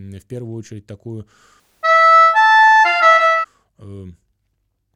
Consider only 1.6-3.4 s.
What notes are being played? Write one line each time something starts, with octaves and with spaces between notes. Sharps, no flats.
E5
A5
F5
E5
E5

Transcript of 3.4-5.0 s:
э,